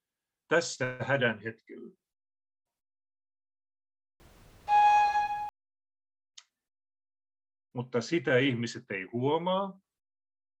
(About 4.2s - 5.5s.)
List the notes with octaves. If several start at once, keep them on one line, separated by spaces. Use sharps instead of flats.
G#5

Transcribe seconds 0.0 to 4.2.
tässä hädän hetkellä.